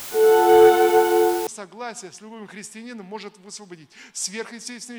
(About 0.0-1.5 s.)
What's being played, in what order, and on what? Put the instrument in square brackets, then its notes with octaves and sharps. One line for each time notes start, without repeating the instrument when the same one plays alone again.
[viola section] F4 A4 F#5